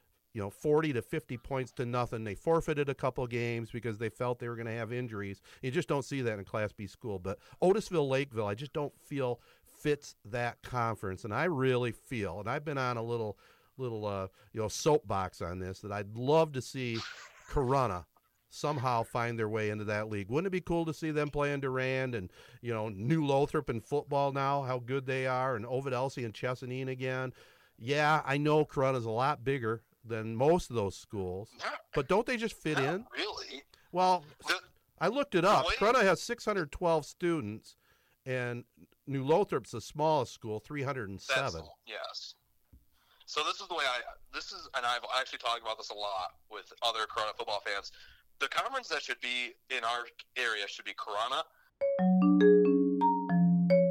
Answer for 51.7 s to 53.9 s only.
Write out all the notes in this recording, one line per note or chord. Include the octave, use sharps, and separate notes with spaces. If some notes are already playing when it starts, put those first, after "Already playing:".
C#5
F#3
D4
G#4
C#4
A#5
F3
C#5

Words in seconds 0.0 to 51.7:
you know, 40 to 50 points to nothing. They forfeited a couple games because they felt they were going to have injuries. You just don't see that in Class B school. But Otisville, Lakeville, I just don't feel fits that conference. And I really feel, and I've been on a little, little, uh, you know, soapbox on this, that I'd love to see Corunna somehow find their way into that league. Wouldn't it be cool to see them playing Durand and, you know, New Lothrop in football now, how good they are, and Ovid Elsie and Chesaning again? Yeah, I know Corunna's a lot bigger than most of those schools, Not- but don't they just fit in? really. Well, The, I looked it up. Corunna has 612 students, and New Lothrop's the smallest school, 307. That's, yes. So this is the way I. This is, and I've actually talked about this a lot with other Corunna football fans. The conference that should be in our area should be Corunna,